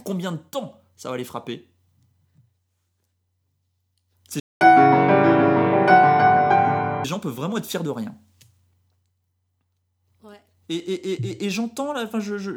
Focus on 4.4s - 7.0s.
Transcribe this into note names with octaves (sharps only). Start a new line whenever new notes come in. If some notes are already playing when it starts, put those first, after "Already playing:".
E3 F#5
C#3
F#2
G3
E3
C#3
F#2
G3
F3 F#5
D3
G2 F#5
G2
F3 G5
D3